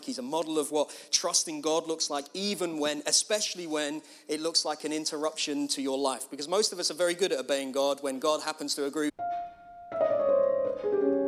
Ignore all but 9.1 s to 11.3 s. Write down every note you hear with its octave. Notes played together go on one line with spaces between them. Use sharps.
F5
E5
D#5
D5
C#5
C5
B4
G#4
G4
C#4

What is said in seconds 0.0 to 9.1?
He's a model of what trusting God looks like, even when, especially when it looks like an interruption to your life. Because most of us are very good at obeying God when God happens to agree